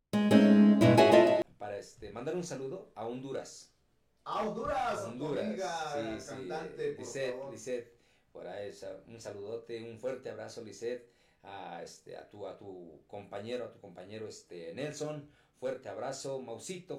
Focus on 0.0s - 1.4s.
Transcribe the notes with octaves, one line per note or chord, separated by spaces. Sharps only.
G#3
G#3 A3 C4 C#4 D#4
G2 B2 G#3 D4 E4
F#4 G#4 C#5 E5 F#5 G#5
E4 F4 A4 D#5 E5
E5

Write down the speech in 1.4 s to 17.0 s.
para este, mandar un saludo a Honduras. A Honduras, Honduras, amiga, sí, cantante, por Lisette, favor. Lisette, por ahí, un saludote, un fuerte abrazo, Lisette, a, este, a, tu, a tu compañero, a tu compañero este, Nelson, fuerte abrazo, Mausito,